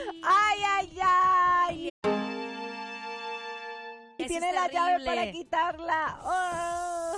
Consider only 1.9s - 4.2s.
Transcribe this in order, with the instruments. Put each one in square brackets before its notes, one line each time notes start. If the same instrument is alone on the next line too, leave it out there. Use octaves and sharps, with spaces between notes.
[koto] G#3 C4 [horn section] A#3 A5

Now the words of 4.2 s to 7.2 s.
Y tiene la llave para quitarla. Oh.